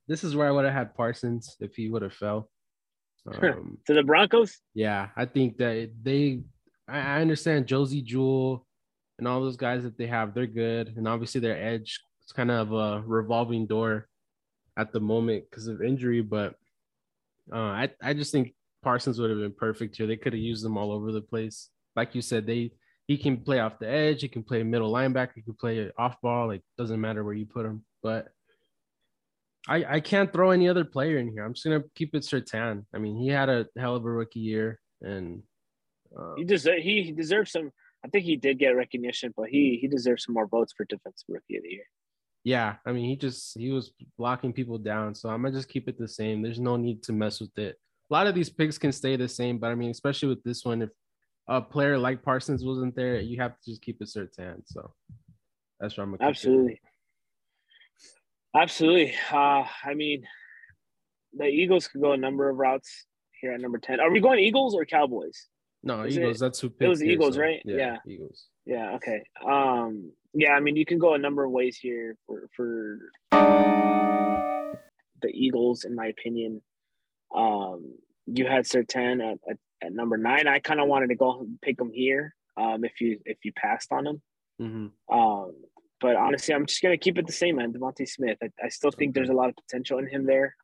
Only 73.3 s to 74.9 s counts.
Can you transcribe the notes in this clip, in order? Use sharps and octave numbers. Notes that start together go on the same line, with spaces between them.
G3 G#3 D4 D#4 D5 D#5 F#5